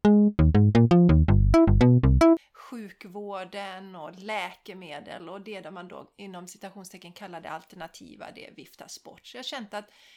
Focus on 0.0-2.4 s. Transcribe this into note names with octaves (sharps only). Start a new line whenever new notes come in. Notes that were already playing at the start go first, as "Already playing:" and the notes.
G#3
D#2
G#2
A#2
F3
D#2
G1
E4
G1
B2
C2
E4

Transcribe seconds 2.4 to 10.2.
sjukvården och läkemedel och det där man då inom citationstecken kallar det alternativa, det viftas bort. Så jag har känt att